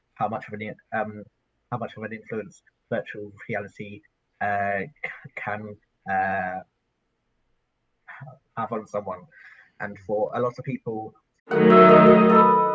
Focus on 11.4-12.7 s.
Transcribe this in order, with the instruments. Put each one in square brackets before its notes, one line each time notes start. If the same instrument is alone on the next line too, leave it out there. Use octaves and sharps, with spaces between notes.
[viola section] D#3 F#3 A3 D#4 [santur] F#5
[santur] E5
D#5
D#5
A4
B4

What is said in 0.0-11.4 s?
how much of an um, how much of an influence virtual reality uh, can have on someone. And for a lot of people,